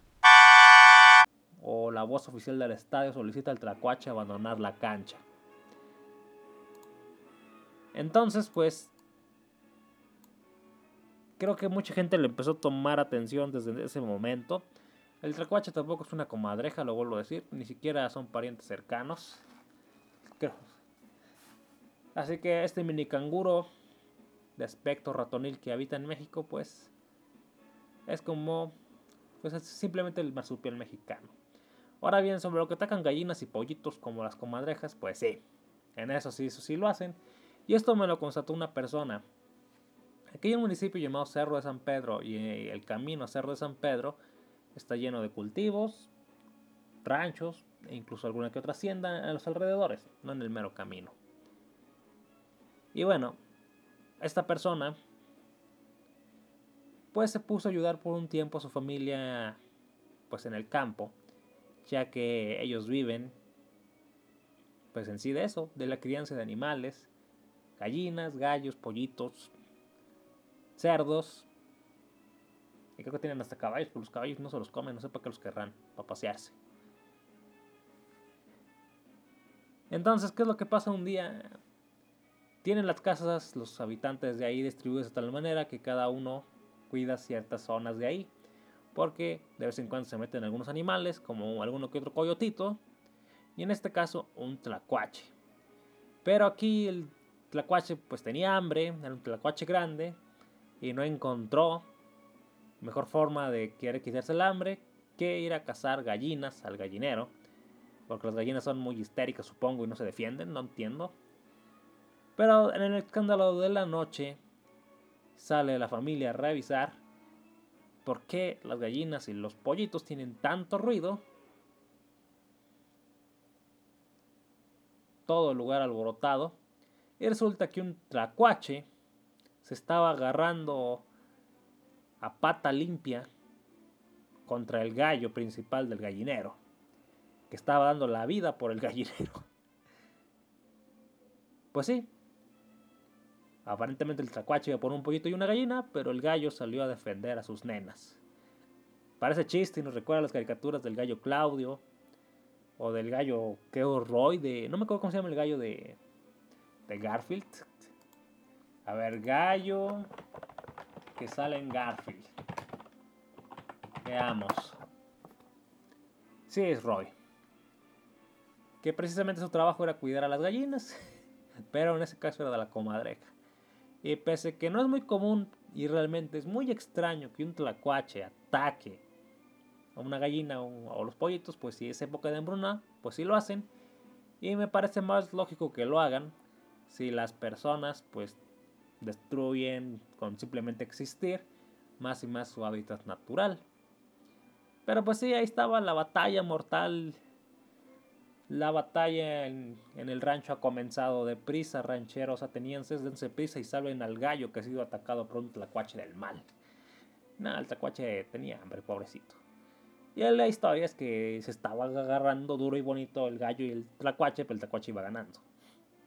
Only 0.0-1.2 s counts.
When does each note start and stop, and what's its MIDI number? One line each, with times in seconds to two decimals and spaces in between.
0.24 1.21 78
0.24 1.21 81
0.24 1.21 83
0.24 1.21 85
0.24 1.21 86
0.24 1.21 91